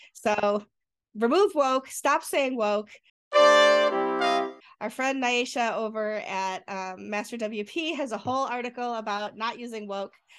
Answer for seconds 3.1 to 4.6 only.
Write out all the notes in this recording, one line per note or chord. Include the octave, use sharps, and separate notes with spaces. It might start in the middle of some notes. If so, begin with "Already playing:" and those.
A3 D4 G4 C5 D5
G3 C4 E4 G4
D#5 F5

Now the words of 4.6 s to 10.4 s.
Our friend Naisha over at um, Master WP has a whole article about not using woke,